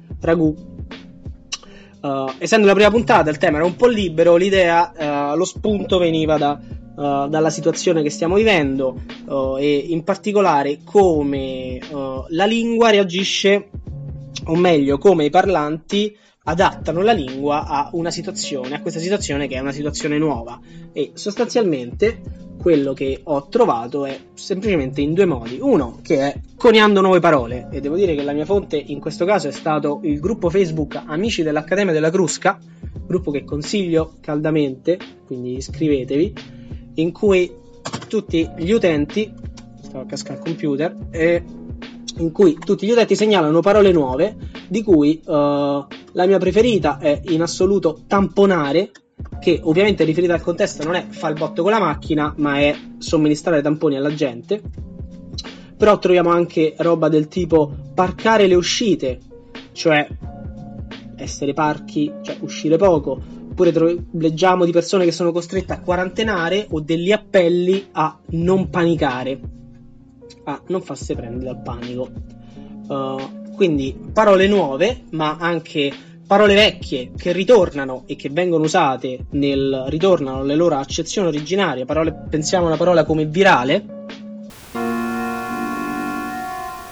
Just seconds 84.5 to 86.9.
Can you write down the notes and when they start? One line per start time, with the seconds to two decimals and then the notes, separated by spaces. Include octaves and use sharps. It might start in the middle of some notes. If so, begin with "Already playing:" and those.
84.75 A#2 A#3 F4 F#4
85.50 G1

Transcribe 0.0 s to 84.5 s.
Ragù. Uh, essendo la prima puntata, il tema era un po' libero, l'idea, uh, lo spunto veniva da Uh, dalla situazione che stiamo vivendo e in particolare come la lingua reagisce, o meglio, come i parlanti adattano la lingua a una situazione, a questa situazione che è una situazione nuova. E sostanzialmente quello che ho trovato è semplicemente in due modi. Uno che è coniando nuove parole, e devo dire che la mia fonte in questo caso è stato il gruppo Facebook Amici dell'Accademia della Crusca, gruppo che consiglio caldamente, quindi iscrivetevi in cui tutti gli utenti, stavo a cascare il computer, e in cui tutti gli utenti segnalano parole nuove, di cui uh, la mia preferita è in assoluto tamponare, che ovviamente riferita al contesto non è fare il botto con la macchina, ma è somministrare tamponi alla gente. Però troviamo anche roba del tipo parcare le uscite, cioè essere parchi, cioè uscire poco, oppure tro- leggiamo di persone che sono costrette a quarantenare o degli appelli a non panicare, a non farsi prendere dal panico. Uh, quindi parole nuove, ma anche parole vecchie che ritornano e che vengono usate nel ritornano alle loro accezioni originarie. Parole, pensiamo a una parola come virale,